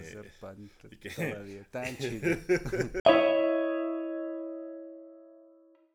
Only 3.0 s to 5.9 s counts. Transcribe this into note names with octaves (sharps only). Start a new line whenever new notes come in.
E4 C#5 D#5 E5